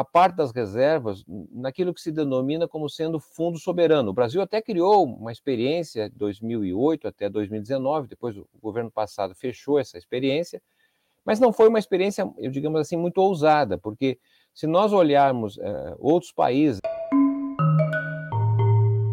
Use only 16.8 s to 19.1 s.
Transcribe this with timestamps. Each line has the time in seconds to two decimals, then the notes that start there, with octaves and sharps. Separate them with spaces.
16.84 E5
17.12 C#4
17.59 D#3
17.79 D#5
17.93 F#6
18.32 A2
18.60 A2